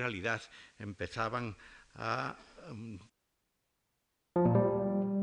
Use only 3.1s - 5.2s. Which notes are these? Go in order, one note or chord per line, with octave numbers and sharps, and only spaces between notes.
F3
A#2
G3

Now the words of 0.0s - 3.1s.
realidad empezaban a,